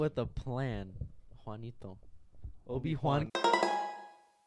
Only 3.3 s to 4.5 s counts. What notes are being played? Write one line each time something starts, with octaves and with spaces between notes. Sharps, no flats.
C5
A#4
B5
G#5